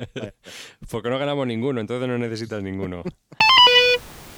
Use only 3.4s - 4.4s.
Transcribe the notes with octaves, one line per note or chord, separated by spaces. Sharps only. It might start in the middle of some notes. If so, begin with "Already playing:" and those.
A5
C6
B5
B4